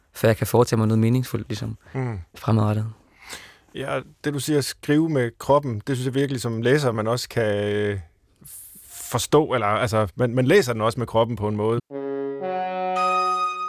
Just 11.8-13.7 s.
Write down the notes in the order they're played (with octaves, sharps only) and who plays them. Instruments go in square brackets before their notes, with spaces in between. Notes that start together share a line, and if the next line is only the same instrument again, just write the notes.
[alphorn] C#3
F#3
[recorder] D#6